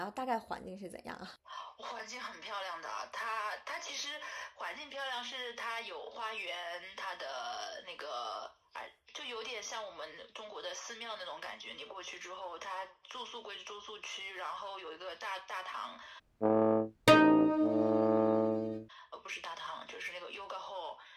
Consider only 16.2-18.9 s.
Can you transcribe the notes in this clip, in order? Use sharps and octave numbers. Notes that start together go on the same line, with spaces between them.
A2
A1 D#4
A2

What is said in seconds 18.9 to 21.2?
呃，不是大堂，就是那个 yoga hall。